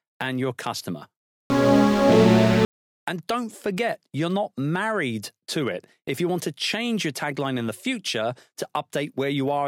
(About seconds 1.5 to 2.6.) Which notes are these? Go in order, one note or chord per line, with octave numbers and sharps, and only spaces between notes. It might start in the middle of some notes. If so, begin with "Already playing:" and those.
Already playing: B2 G#3 C#4
A#2 F#3 A3